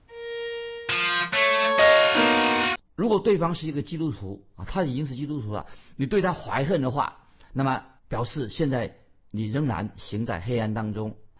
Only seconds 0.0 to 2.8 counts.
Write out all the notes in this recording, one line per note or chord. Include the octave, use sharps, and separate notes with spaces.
A#4
F3
A3 A4 C#5
F#4 D#5 F5
A#3 B3 D#4